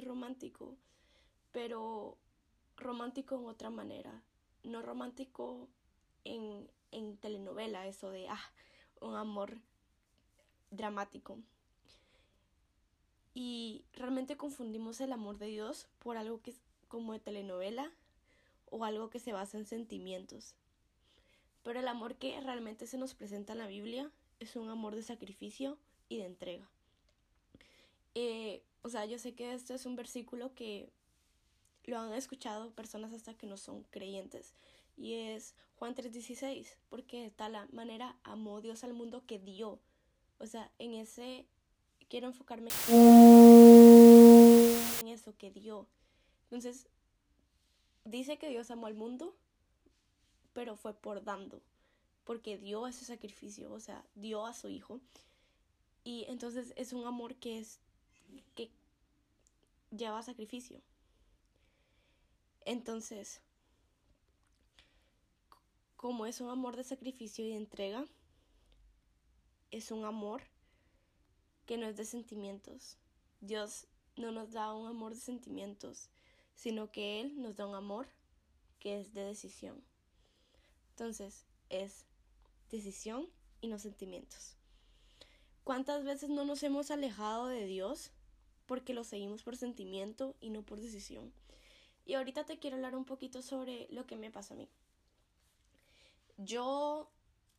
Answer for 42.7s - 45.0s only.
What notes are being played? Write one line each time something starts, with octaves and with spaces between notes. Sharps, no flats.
A#3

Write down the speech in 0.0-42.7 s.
romántico, pero romántico en otra manera, no romántico en, en telenovela, eso de, ah, un amor dramático. Y realmente confundimos el amor de Dios por algo que es como de telenovela o algo que se basa en sentimientos. Pero el amor que realmente se nos presenta en la Biblia es un amor de sacrificio y de entrega. Eh, o sea, yo sé que esto es un versículo que lo han escuchado personas hasta que no son creyentes. Y es Juan 3:16, porque de tal manera amó Dios al mundo que dio. O sea, en ese, quiero enfocarme